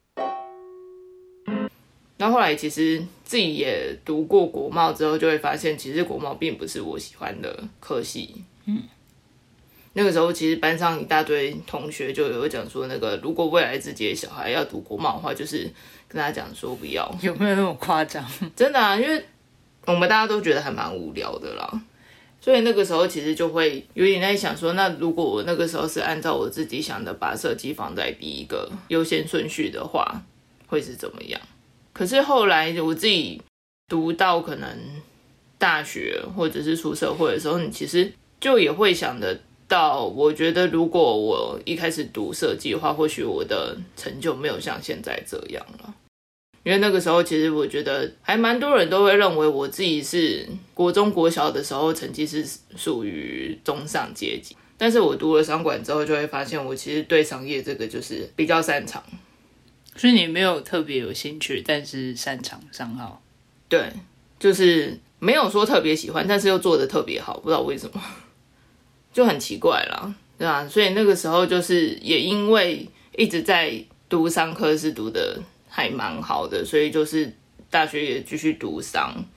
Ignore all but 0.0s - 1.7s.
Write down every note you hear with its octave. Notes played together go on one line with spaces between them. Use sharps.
F#4 E5 G5
G#3 A3 C4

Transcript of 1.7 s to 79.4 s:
那后来其实自己也读过国贸之后，就会发现其实国贸并不是我喜欢的科系。嗯，那个时候其实班上一大堆同学就有讲说，那个如果未来自己的小孩要读国贸的话，就是跟他讲说不要。有没有那么夸张？真的啊，因为我们大家都觉得还蛮无聊的啦。所以那个时候其实就会有点在想说，那如果我那个时候是按照我自己想的把设计放在第一个优先顺序的话，会是怎么样？可是后来我自己读到可能大学或者是出社会的时候，你其实就也会想得到，我觉得如果我一开始读设计的话，或许我的成就没有像现在这样了。因为那个时候，其实我觉得还蛮多人都会认为我自己是国中国小的时候成绩是属于中上阶级，但是我读了商管之后，就会发现我其实对商业这个就是比较擅长。所以你没有特别有兴趣，但是擅长商号。对，就是没有说特别喜欢，但是又做的特别好，不知道为什么，就很奇怪啦，对啊？所以那个时候就是也因为一直在读商科，是读的。还蛮好的，所以就是大学也继续读商，